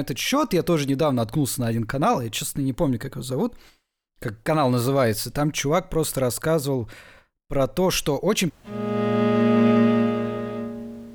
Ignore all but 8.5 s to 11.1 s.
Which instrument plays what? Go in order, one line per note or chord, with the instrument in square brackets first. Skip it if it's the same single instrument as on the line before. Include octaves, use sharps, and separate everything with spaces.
[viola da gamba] A#2 G#3 A#3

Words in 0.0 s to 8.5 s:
этот счет я тоже недавно наткнулся на один канал, я честно не помню, как его зовут, как канал называется. Там чувак просто рассказывал про то, что очень